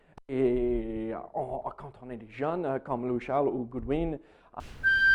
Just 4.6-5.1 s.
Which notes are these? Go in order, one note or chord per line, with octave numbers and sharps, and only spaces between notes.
G6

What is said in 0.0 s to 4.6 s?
Et quand on est des jeunes, comme Louis Charles ou Goodwin,